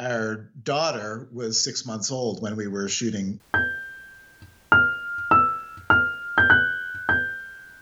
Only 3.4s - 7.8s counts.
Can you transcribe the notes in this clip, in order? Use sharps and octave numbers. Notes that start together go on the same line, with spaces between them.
G6
F6
E6
F6
G6
F#6
G6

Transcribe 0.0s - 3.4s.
our daughter was six months old when we were shooting